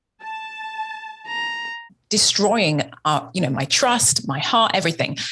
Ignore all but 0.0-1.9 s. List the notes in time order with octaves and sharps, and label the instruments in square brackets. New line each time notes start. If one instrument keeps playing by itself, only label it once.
[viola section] A5
[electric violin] A#5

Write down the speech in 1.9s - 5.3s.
destroying uh, you know my trust my heart everything.